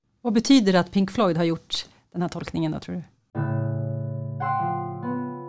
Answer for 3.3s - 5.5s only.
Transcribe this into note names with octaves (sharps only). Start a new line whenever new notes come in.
A2 C#3 A4 F#6
F#5 G5 C6 E6
F3
B3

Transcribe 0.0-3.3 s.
Vad betyder det att Pink Floyd har gjort den här tolkningen då tror du?